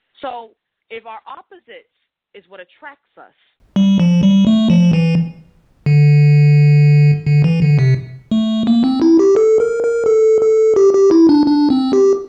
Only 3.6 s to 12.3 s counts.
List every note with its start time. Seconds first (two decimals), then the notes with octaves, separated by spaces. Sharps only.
3.76 G3
4.00 F3
4.23 G3
4.47 A3
4.70 F3
4.93 E3
5.86 D3
7.26 D3
7.44 E3
7.62 D3
7.79 C3
8.31 A3
8.67 A#3
8.84 C4
9.02 E4
9.19 G4
9.36 A4
9.60 A#4
9.83 A#4
10.06 A4
10.42 A4
10.76 G4
10.94 G4
11.11 E4
11.29 D4
11.47 D4
11.70 C4
11.93 G4